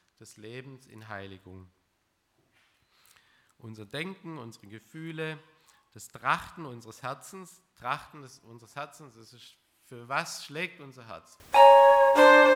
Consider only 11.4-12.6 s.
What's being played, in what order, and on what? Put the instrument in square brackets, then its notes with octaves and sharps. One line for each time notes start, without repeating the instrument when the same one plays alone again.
[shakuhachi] C#5 [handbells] G#5 A#5
[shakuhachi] D4 [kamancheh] C5